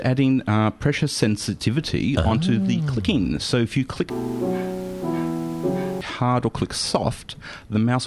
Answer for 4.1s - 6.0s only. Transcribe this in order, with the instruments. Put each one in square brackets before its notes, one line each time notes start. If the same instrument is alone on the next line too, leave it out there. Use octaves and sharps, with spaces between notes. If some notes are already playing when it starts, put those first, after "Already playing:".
Already playing: [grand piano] B2 A3 E4 G4
F#3 C#4 F#4
E3 B3 E4
C#3 F#3 C#4 G4